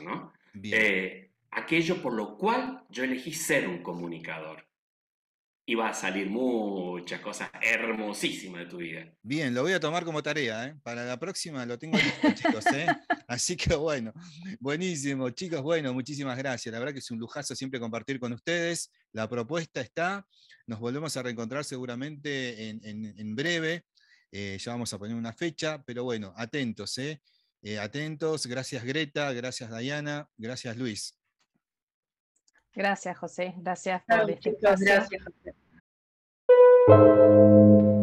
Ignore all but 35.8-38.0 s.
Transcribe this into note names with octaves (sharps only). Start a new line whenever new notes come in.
B4
G#2 A4 C5 E5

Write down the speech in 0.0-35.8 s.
¿no? Eh, aquello por lo cual yo elegí ser un comunicador y va a salir muchas cosas hermosísimas de tu vida. Bien, lo voy a tomar como tarea, ¿eh? Para la próxima lo tengo listo, chicos, ¿eh? Así que bueno, buenísimo, chicos, bueno, muchísimas gracias. La verdad que es un lujazo siempre compartir con ustedes. La propuesta está, nos volvemos a reencontrar seguramente en, breve. Eh, ya vamos a poner una fecha, pero bueno, atentos, ¿eh? atentos. Gracias Greta, gracias Diana, gracias Luis. Gracias, José. Gracias por este espacio. Gracias, José.